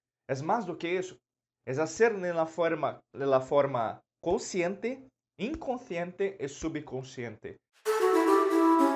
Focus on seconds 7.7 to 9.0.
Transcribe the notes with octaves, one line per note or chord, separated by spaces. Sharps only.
A4
F#4
E4
G4
E4
C#4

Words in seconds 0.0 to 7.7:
Es más do que eso. Es hacer de la forma, de la forma consciente, inconsciente y subconsciente.